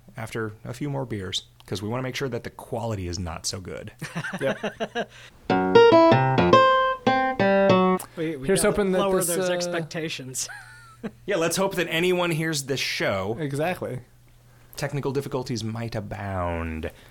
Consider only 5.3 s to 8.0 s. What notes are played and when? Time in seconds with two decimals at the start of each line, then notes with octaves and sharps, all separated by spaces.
5.50 F#2
5.75 A#4
5.92 E4
6.11 C3
6.38 F2
6.53 C5
7.07 C4
7.39 G3
7.69 F#3